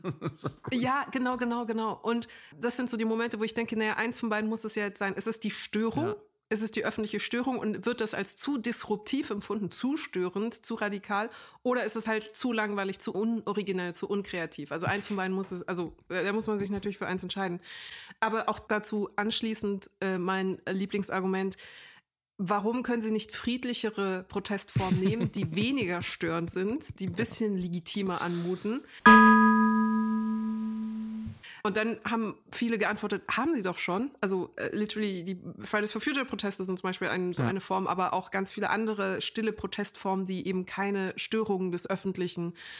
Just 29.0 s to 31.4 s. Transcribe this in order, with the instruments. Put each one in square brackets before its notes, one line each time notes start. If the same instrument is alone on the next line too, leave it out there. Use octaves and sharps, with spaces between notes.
[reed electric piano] A3 B5 D#6 G#6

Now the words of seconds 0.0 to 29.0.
Ja, genau, genau, genau. Und das sind so die Momente, wo ich denke, naja, eins von beiden muss es ja jetzt sein. Ist es die Störung? Ja. Ist es die öffentliche Störung und wird das als zu disruptiv empfunden, zu störend, zu radikal? Oder ist es halt zu langweilig, zu unoriginell, zu unkreativ? Also eins von beiden muss es, also äh, da muss man sich natürlich für eins entscheiden. Aber auch dazu anschließend äh, mein Lieblingsargument, Warum können Sie nicht friedlichere Protestformen nehmen, die weniger störend sind, die ein bisschen legitimer anmuten?